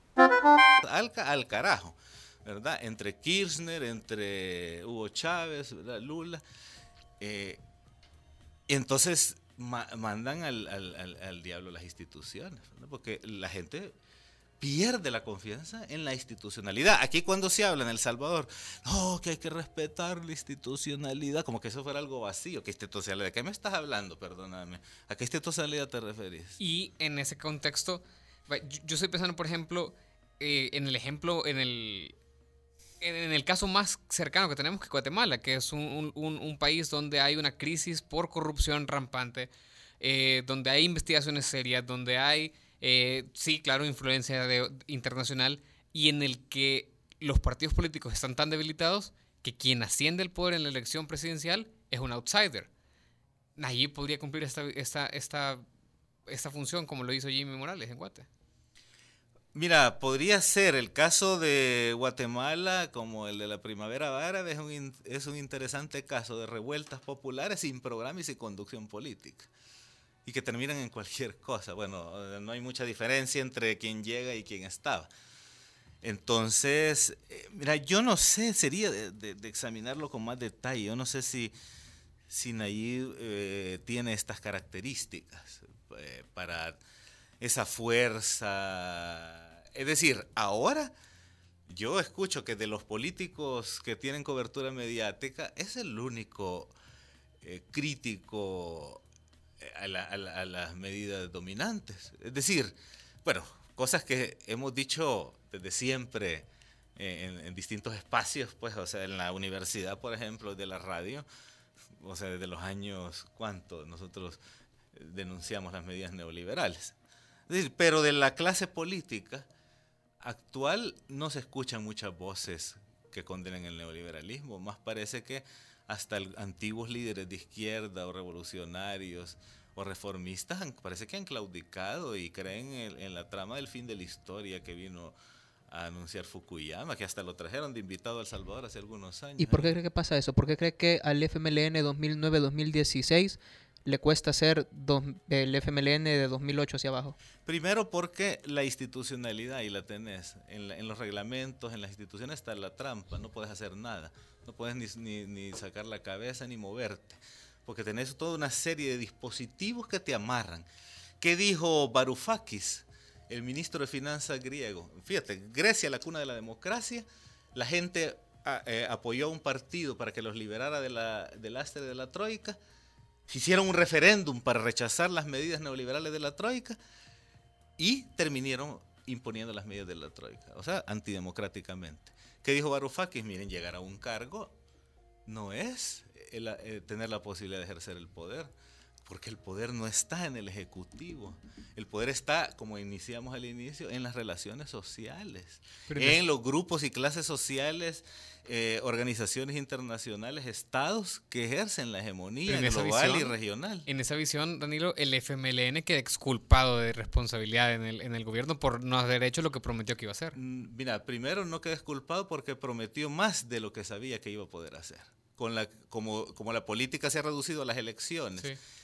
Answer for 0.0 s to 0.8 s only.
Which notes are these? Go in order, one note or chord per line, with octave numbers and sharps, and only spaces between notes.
C4 F4
B4
D4
G5 C6